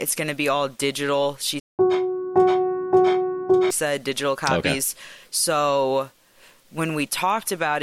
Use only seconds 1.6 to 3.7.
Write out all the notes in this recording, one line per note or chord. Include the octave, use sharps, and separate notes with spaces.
F#4
F#4
F#4
F#4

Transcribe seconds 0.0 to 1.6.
It's going to be all digital. She